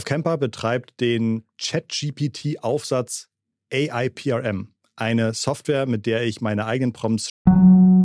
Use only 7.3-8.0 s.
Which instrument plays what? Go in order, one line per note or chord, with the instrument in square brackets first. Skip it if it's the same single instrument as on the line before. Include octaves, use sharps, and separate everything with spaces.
[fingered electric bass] F#3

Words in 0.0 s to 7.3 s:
Kemper betreibt den ChatGPT-Aufsatz AIPRM eine Software, mit der ich meine eigenen Prompts